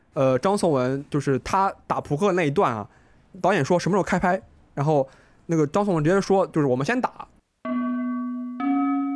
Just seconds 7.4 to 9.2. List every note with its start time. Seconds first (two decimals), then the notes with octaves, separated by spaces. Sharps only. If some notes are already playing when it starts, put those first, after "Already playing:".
7.65 B3
8.60 C#4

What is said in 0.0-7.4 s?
呃，张颂文就是他打扑克那一段啊，导演说什么时候开拍，然后那个张颂文直接说就是我们先打，